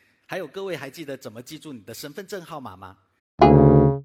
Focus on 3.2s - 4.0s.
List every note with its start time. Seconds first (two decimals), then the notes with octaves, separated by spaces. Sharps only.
3.41 D2 C#3 E3 A#3 G#4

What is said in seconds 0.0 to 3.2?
还有各位还记得怎么记住你的身份证号码吗？